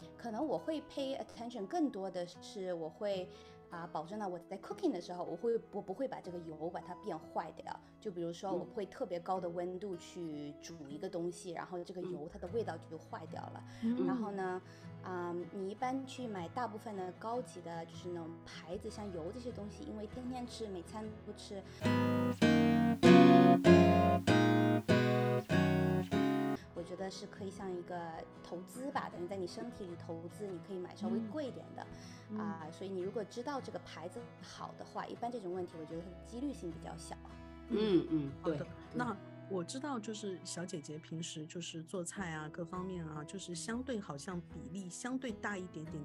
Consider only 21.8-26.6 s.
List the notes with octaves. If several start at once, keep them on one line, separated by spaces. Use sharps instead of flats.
G#2 D#3 F#3 B3
F#2 D#3 A#3 D#4
C#3 F#3 B3 F4
F#2 F3 G#3 C#4 F4
A#2 G#3 D#4
B2 G#3 B3 F#4
F#2 D#3 F#3 C#4 F#4
C#3 G#3 D#4 F#4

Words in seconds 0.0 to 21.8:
可能我会 pay attention 更多的是我会。啊，保证了我在 cooking 的时候，我会我不会把这个油把它变坏掉。就比如说，我会特别高的温度去煮一个东西，然后这个油它的味道就坏掉了。然后呢，啊，你一般去买大部分的高级的，就是那种牌子，像油这些东西，因为天天吃，每餐不吃，